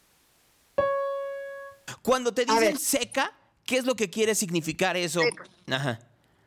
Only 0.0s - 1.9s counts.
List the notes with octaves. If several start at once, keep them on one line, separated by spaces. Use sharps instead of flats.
C#5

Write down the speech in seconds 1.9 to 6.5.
Cuando te dicen seca, ¿qué es lo que quiere significar eso? Seca. Ajá.